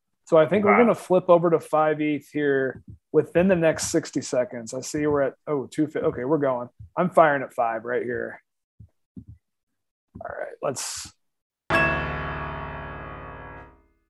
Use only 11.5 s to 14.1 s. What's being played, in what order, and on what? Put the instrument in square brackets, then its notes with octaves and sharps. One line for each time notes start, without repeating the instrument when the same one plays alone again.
[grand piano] D1 A1 E5 C#6 G#6 E7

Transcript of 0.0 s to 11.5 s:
So I think wow. we're going to flip over to five ETH here within the next 60 seconds. I see we're at, oh, two. Okay, we're going. I'm firing at five right here. All right, let's,